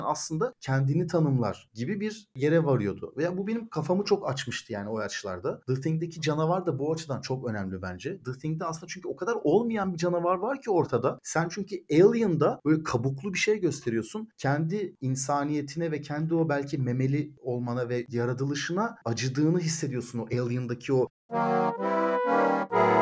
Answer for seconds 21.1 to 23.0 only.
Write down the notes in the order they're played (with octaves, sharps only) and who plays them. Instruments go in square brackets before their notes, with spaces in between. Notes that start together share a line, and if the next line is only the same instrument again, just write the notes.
[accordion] D#3 F#3 A#3 [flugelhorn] A#4
[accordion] G3 C4 E4 [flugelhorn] B4
[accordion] D#3 G3 A#3 C#4
[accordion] A2 F#3 B3 E4 G#4 [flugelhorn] A#4